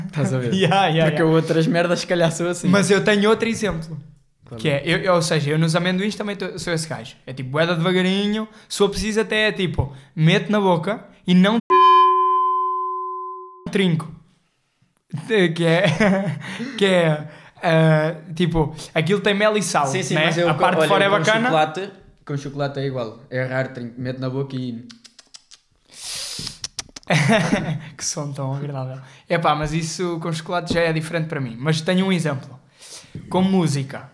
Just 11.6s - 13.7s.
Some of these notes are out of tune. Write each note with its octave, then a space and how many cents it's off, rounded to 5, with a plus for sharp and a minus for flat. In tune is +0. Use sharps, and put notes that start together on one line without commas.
F#4 +0 C6 -40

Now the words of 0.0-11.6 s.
Estás a ver? Yeah, yeah, Porque yeah. eu outras merdas, se calhar, sou assim. Mas eu tenho outro exemplo. Qual Que é, eu, eu- ou seja, eu nos amendoins também tô- sou esse gajo. É tipo, boeda devagarinho, se for preciso até é tipo, meto na boca e não